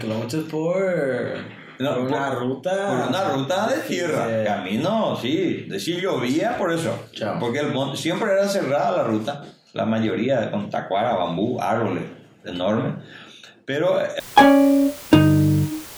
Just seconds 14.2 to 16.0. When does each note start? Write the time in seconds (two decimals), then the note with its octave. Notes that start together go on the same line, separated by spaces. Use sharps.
14.38 C#4 D5 G#5
15.13 G2 D3 D#4